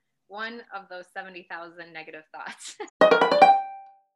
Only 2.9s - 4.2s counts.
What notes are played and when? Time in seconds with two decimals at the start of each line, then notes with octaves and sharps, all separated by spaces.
3.01 D#5
3.11 A#4
3.21 B5
3.31 D5
3.42 G5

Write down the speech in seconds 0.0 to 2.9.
one of those 70,000 negative thoughts.